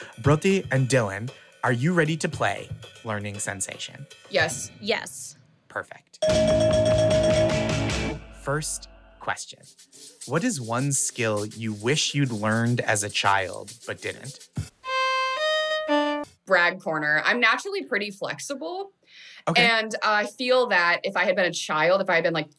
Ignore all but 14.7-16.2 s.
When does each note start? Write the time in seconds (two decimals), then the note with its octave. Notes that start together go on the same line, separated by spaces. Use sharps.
14.86 C5
15.38 D#5
15.88 D4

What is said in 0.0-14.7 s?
Broti and Dylan, are you ready to play Learning Sensation? Yes. Yes. Perfect. First question What is one skill you wish you'd learned as a child but didn't?